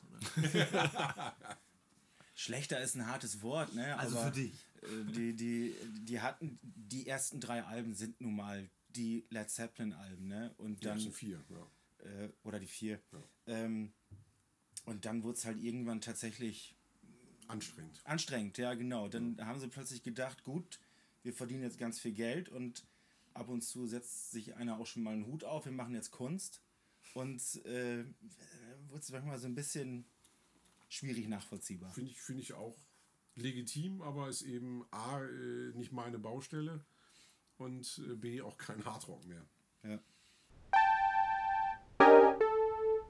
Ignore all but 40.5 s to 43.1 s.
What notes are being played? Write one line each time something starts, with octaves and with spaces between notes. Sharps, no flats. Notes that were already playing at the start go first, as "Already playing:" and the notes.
G5 A5
C#4 D4 G4 A#4 D#5 G#5
A4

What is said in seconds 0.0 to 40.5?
Oder? Schlechter ist ein hartes Wort, ne? Also aber, für dich. äh, Die, die, die hatten, die ersten drei Alben sind nun mal die Led Zeppelin-Alben, ne? Und Die dann, ersten vier. Ja. Äh, oder die vier. Ähm, und dann wurde es halt irgendwann tatsächlich Anstrengend. anstrengend, ja, genau. Dann haben sie plötzlich gedacht, gut, wir verdienen jetzt ganz viel Geld und ab und zu setzt sich einer auch schon mal einen Hut auf, wir machen jetzt Kunst. Und äh, wurde es manchmal so ein bisschen schwierig nachvollziehbar. Finde ich, finde ich auch legitim, aber ist eben A, äh, nicht meine Baustelle und äh, B, auch kein Hardrock mehr. Ja.